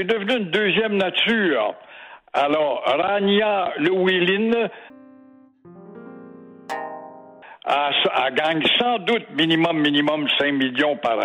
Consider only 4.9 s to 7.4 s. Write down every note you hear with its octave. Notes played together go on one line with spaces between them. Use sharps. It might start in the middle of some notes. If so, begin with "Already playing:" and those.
Already playing: C4 D4
F3
G3
G#3
A#3
C4
C3 D#3 G#3